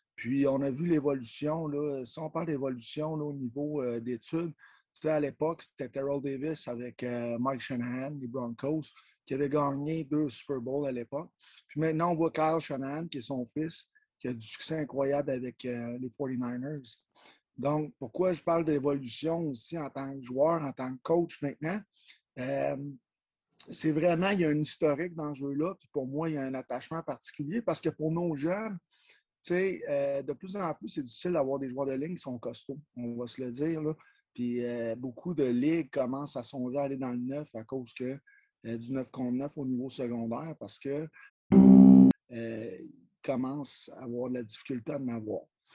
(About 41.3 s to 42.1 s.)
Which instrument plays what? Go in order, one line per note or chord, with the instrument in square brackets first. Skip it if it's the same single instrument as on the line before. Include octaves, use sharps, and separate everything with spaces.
[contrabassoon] C2 [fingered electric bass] F#3 G3